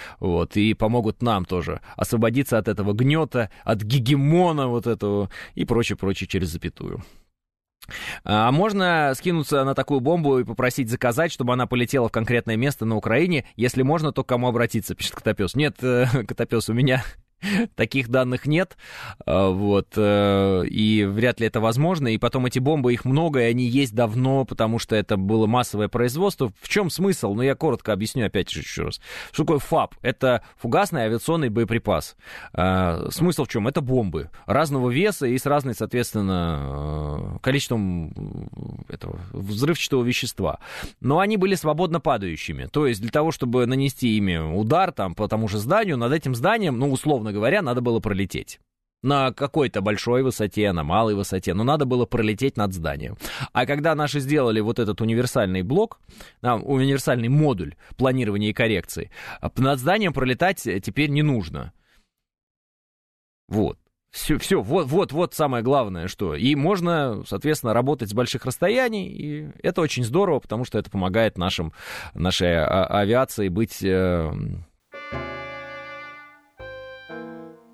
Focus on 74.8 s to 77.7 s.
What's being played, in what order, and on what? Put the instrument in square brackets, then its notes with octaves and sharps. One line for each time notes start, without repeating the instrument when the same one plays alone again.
[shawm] D4 [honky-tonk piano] C#5
[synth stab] D#2 C3 F4 [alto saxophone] C#5 [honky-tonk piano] D5 E5 G#5
[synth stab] G#1 [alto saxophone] C5 [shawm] G5
[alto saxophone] E3 [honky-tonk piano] A#3 C6